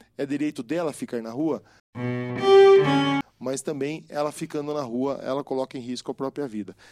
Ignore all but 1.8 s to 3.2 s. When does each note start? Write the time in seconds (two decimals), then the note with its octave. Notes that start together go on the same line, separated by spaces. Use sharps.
1.96 B2
2.39 G4
2.80 D3 C#4